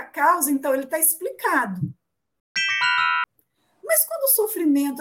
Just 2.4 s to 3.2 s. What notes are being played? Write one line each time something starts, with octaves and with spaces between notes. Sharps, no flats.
G6 B6 D7 E7 G7
D6 A#6 C#7
B5 F6 F#6 B6 F7
E6 F6 D#7